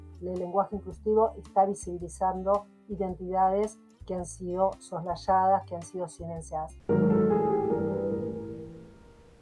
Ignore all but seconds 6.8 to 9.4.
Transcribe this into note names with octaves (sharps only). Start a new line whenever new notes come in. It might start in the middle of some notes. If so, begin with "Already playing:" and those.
G#2 D#3 F#3 A#4
A4
A1 G#4
G4
G2 E3 G3 A#4
B4
A1 A#4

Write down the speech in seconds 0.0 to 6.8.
el lenguaje inclusivo está visibilizando identidades que han sido soslayadas, que han sido silenciadas.